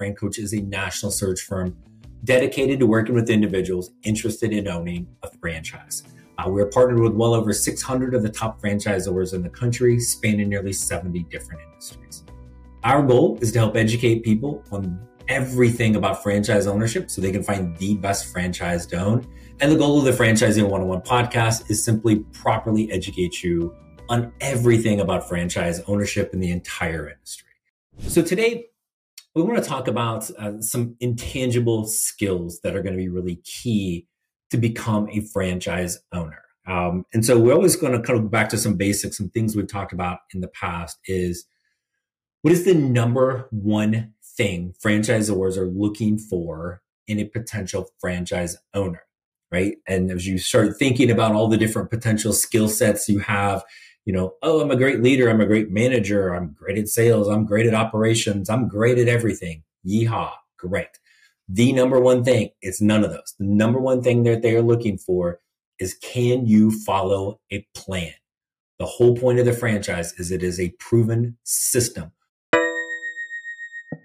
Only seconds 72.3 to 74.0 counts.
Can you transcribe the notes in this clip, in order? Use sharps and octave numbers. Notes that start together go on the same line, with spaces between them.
E4 B4 D5 A#6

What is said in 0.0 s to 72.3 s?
FranCoach is a national search firm dedicated to working with individuals interested in owning a franchise. Uh, we're partnered with well over 600 of the top franchisors in the country, spanning nearly 70 different industries. Our goal is to help educate people on everything about franchise ownership so they can find the best franchise to own. And the goal of the Franchising 101 podcast is simply properly educate you on everything about franchise ownership in the entire industry. So today, we want to talk about uh, some intangible skills that are going to be really key to become a franchise owner. Um, and so we're always going to kind of go back to some basics, some things we've talked about in the past is what is the number one thing franchisors are looking for in a potential franchise owner, right? And as you start thinking about all the different potential skill sets you have, you know, oh, I'm a great leader. I'm a great manager. I'm great at sales. I'm great at operations. I'm great at everything. Yeehaw. Great. The number one thing is none of those. The number one thing that they are looking for is can you follow a plan? The whole point of the franchise is it is a proven system,